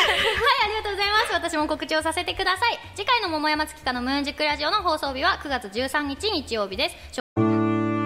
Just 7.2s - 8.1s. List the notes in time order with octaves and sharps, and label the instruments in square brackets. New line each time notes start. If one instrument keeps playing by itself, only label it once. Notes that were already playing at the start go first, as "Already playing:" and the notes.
[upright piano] A2 [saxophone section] D4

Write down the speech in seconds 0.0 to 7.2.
ありがとうございます。私も告知をさせてください。次回の桃山月花のムーンジックラジオの放送日は9月13日日曜日です。